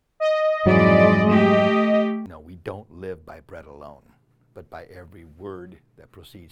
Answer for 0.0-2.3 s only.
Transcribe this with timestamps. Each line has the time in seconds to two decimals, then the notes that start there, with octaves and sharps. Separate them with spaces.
0.20 D#5
0.66 F2 G#2 E3 F#3 G#3 D5
1.27 A3 G4